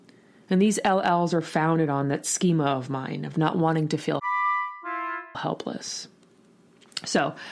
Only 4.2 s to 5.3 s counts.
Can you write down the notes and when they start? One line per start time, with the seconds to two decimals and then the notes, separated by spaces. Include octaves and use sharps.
4.22 B5 D6
4.85 E4 F4